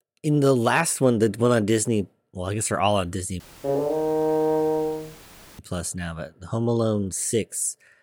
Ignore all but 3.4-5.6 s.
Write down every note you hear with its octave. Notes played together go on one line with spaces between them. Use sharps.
C#3
D3
D#3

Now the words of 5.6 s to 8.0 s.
Plus now, but Home Alone six,